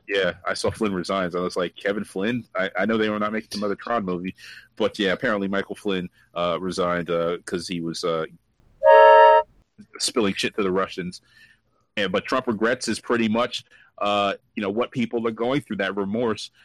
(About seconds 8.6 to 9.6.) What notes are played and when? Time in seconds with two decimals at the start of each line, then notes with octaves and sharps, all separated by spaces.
8.81 C#5
8.84 D#5
8.88 A#5
8.91 A4